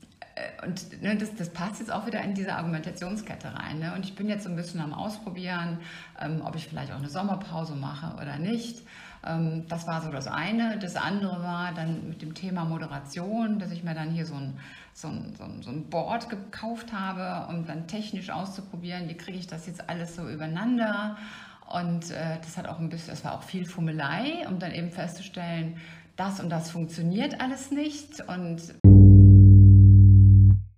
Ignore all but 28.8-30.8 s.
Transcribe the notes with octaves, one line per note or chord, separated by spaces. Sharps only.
A#1 G2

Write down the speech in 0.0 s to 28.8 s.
äh, und ne, das, das passt jetzt auch wieder in diese Argumentationskette rein. Ne? Und ich bin jetzt so ein bisschen am Ausprobieren, ähm, ob ich vielleicht auch eine Sommerpause mache oder nicht. Ähm, das war so das eine. Das andere war dann mit dem Thema Moderation, dass ich mir dann hier so ein, so ein, so ein, so ein Board gekauft habe, um dann technisch auszuprobieren, wie kriege ich das jetzt alles so übereinander. Und äh, das hat auch ein bisschen, das war auch viel Fummelei, um dann eben festzustellen, das und das funktioniert alles nicht und